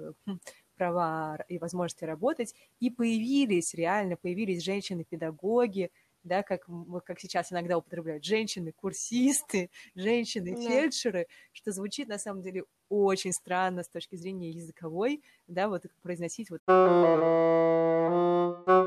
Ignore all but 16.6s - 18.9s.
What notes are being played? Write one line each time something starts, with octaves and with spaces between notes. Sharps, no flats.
F#3
F3
E3
D#3
E3
F3
F#3